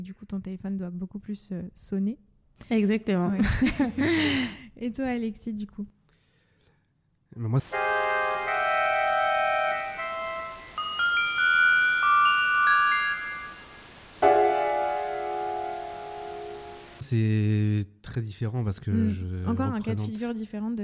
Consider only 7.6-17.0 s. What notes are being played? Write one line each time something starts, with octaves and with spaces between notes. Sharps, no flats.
G4 G#4 C5 D#5 F5
D#5 E5 F#5 G5
E5 C6
D#6
F6
D7
F#6
F#6
D6
F7
G#6
C7
F4 G#4 D5 E5 F#5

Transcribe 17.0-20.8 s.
c'est très différent parce que Hmm. je. Encore un cas de figure différent de